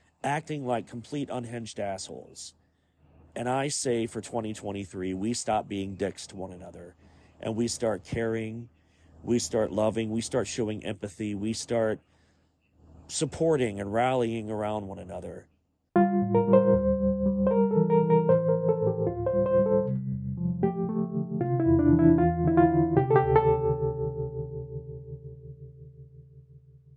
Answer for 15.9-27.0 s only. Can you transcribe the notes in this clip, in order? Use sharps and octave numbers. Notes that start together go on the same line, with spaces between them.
G3 F4
A2
A#4
G3
C5
D2
G3
G3
C5
G3 A#4
A4
E3
A#4
E3
A#4
A2 C5
A#4
F3
A4
A2
G4
D2 F4
C5
G3
C5
G3
A4
C3
E2
F3
A3 G4
A3
D3
C3 F4
E4
E2
D4
E3
E4
E2 F4
D3 E4
F4
D3
C3 G4
A4
G4
D2
A4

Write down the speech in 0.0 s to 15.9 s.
acting like complete unhinged assholes. And I say for 2023, we stop being dicks to one another and we start caring, we start loving, we start showing empathy, we start supporting and rallying around one another,